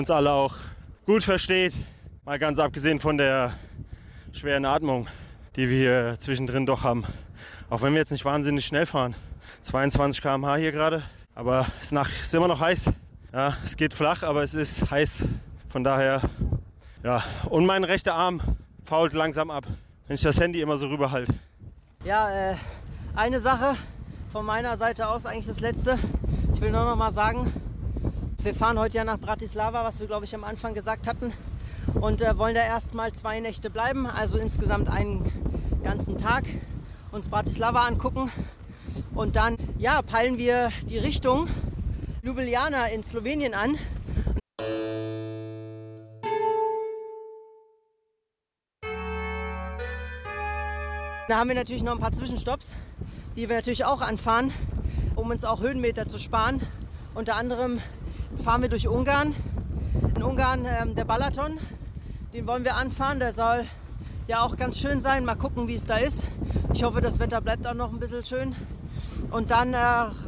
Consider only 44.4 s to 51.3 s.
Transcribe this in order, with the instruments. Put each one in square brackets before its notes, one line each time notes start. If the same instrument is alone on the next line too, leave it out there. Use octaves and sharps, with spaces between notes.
[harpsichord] A2
[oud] G#4 A4
[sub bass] D2 [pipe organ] F#3 G5 [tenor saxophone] A4
[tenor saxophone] B4 [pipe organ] G6 A6
[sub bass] D2 [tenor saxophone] G#4 [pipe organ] D5 G#5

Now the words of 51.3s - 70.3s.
da haben wir natürlich noch ein paar Zwischenstopps, die wir natürlich auch anfahren, um uns auch Höhenmeter zu sparen. Unter anderem fahren wir durch Ungarn. In Ungarn ähm, der Balaton, den wollen wir anfahren. Der soll ja auch ganz schön sein. Mal gucken, wie es da ist. Ich hoffe, das Wetter bleibt auch noch ein bisschen schön. Und dann äh,